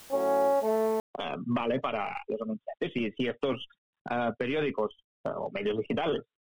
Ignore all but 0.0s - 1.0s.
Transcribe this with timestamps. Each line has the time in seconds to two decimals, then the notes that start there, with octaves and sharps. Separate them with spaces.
0.11 A2 F#3 C#4
0.63 A3